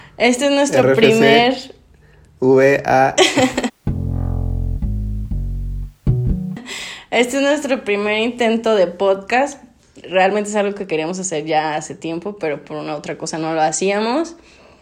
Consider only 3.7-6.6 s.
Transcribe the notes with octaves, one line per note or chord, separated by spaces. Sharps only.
F1
G#1
F#1
B2
D#3 F#3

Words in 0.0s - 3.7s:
Este es nuestro RFC. primer, VA.